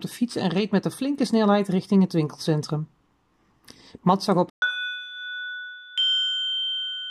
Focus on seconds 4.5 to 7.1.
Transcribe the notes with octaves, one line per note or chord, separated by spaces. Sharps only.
F#6
G7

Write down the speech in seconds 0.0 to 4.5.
de fiets en reed met een flinke snelheid richting het winkelcentrum. Mats zag op